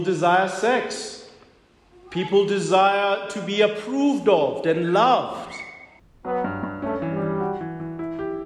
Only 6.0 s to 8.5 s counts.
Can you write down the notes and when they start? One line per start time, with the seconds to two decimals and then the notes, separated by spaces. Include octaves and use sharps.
6.25 F#3 B3
6.44 G2
6.63 G2
6.82 A3 C#4
7.02 E3
7.12 G3
7.22 E3
7.40 F#4
7.61 E3
7.80 E3
7.99 E4
8.19 G4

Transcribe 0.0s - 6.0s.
desire sex. People desire to be approved of and loved.